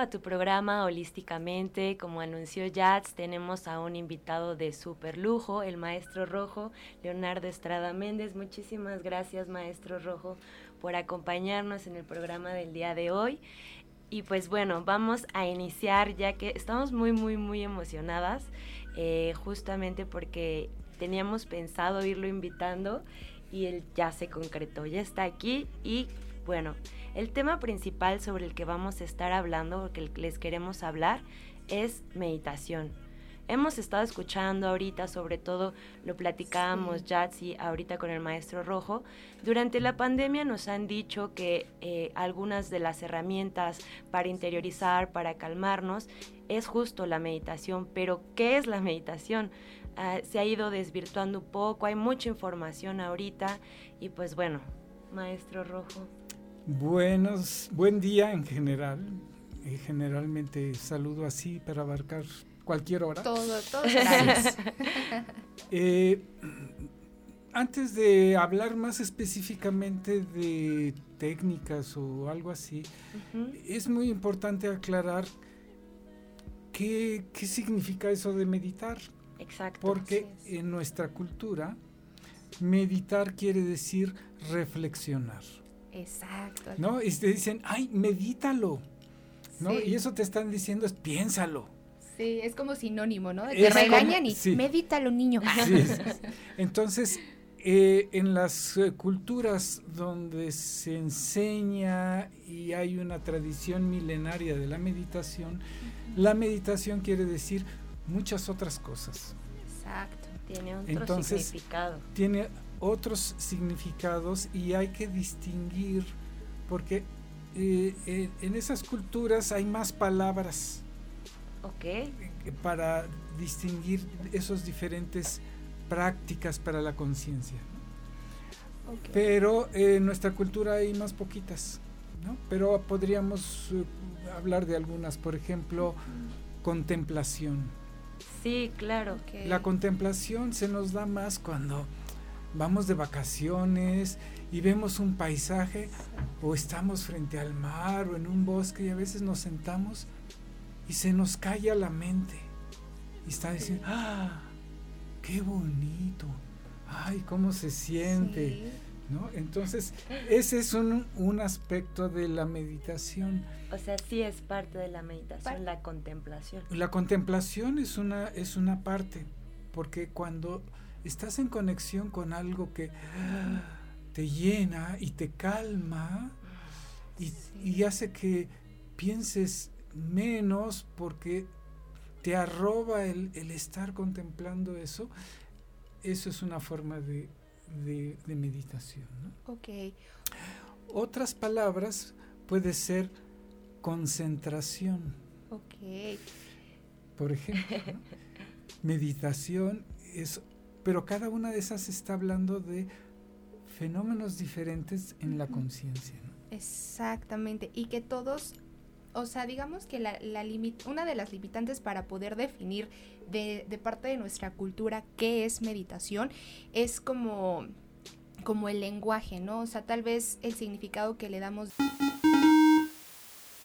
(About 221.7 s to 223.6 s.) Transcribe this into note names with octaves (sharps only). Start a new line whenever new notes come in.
C#4
C#4
D#4
C#4
D#4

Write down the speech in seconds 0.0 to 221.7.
a tu programa Holísticamente. Como anunció Jats, tenemos a un invitado de super lujo, el maestro Rojo, Leonardo Estrada Méndez. Muchísimas gracias, maestro Rojo, por acompañarnos en el programa del día de hoy. Y pues bueno, vamos a iniciar ya que estamos muy, muy, muy emocionadas, eh, justamente porque teníamos pensado irlo invitando y él ya se concretó, ya está aquí y bueno, el tema principal sobre el que vamos a estar hablando, o que les queremos hablar, es meditación. Hemos estado escuchando ahorita, sobre todo lo platicábamos Jatsi ahorita con el maestro Rojo. Durante la pandemia nos han dicho que eh, algunas de las herramientas para interiorizar, para calmarnos, es justo la meditación. Pero, ¿qué es la meditación? Ah, se ha ido desvirtuando un poco, hay mucha información ahorita y pues bueno, maestro Rojo. Buenos, buen día en general. y generalmente saludo así para abarcar cualquier hora. Todo, todo. eh, antes de hablar más específicamente de técnicas o algo así, es muy importante aclarar qué, qué, significa eso de meditar. Exacto. Porque en nuestra cultura, meditar quiere decir reflexionar. Exacto. ¿No? Y te dicen, ay, medítalo. ¿No? Y eso te están diciendo es piénsalo. Sí, es como sinónimo, ¿no? te regañan y medítalo, niño. Entonces, eh, en las eh, culturas donde se enseña y hay una tradición milenaria de la meditación, la meditación quiere decir muchas otras cosas. Exacto, tiene otro significado. Tiene otros significados y hay que distinguir porque eh, eh, en esas culturas hay más palabras okay. para distinguir esos diferentes prácticas para la conciencia. Pero en nuestra cultura hay más poquitas, ¿no? pero podríamos uh, hablar de algunas, por ejemplo, contemplación. Sí, claro. que La contemplación se nos da más cuando vamos de vacaciones y vemos un paisaje o estamos frente al mar o en un bosque y a veces nos sentamos y se nos calla la mente y está diciendo, ah, qué bonito, ay, cómo se siente. ¿No? Entonces, ese es un, un, aspecto de la meditación. O sea, sí es parte de la meditación, la contemplación. La contemplación es una, es una parte, porque cuando estás en conexión con algo que te llena y te calma y, hace que pienses menos porque te arroba el, estar contemplando eso, eso es una forma de, meditación. Ok. Otras palabras puede ser concentración. Ok. Por ejemplo, meditación es pero cada una de esas está hablando de fenómenos diferentes en la conciencia. Exactamente, y que todos, o sea, digamos que la, la una de las limitantes para poder definir de, de parte de nuestra cultura qué es meditación es como como el lenguaje, ¿no? O sea, tal vez el significado que le damos